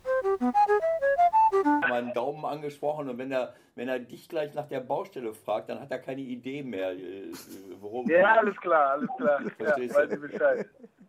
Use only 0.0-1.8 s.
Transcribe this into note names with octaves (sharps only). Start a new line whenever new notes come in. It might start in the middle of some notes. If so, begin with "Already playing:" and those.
C5
G4
B3
G#5
G#4
E5
C#5
F5
A5
G4
D4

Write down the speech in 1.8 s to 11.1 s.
auf meinen Daumen angesprochen und wenn er, wenn er dich gleich nach der Baustelle fragt, dann hat er keine Idee mehr, äh, worum. Ja, alles klar, alles klar. Verstehst ja, du? Bescheid.